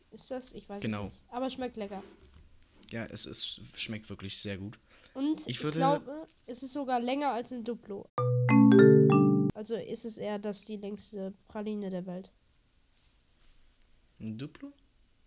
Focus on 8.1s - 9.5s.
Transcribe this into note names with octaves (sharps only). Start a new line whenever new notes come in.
B2
A3 C#4
G4
D3 A4
G3 D4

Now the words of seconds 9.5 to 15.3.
Also ist es eher das die längste Praline der Welt. Ein Duplo?